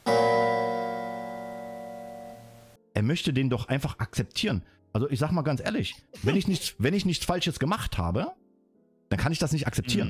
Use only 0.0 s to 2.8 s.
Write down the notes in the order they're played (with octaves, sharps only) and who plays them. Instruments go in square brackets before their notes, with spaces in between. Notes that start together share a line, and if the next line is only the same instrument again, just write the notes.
[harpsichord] A#2 F#3 A#3 B5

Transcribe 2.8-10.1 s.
er möchte den doch einfach akzeptieren. Also ich sag mal ganz ehrlich, wenn ich nicht, wenn ich nichts Falsches gemacht habe, dann kann ich das nicht akzeptieren.